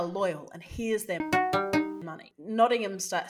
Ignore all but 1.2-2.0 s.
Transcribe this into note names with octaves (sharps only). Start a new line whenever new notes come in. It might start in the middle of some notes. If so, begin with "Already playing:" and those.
Already playing: D#4
F#4
G3
D#4